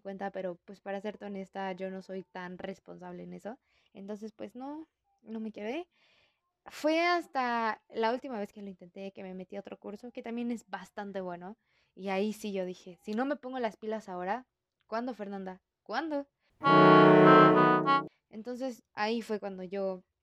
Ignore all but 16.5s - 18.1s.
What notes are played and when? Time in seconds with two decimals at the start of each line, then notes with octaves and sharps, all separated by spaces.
16.65 D#3 F#3 A3 C#4
17.26 C4
17.56 B3
17.86 C#4